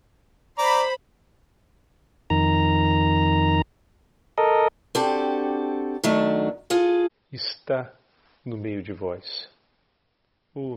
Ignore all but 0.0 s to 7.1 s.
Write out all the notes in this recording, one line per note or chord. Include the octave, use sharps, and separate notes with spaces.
C5 D5 A#5 B5
F2 D#3 A#5
A4 A#4 D#5
C4 D4 F#4 G4 A4
D#3 F#3 A3 D4
F4 G#4 A4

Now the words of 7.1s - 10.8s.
está no meio de vós. Oh,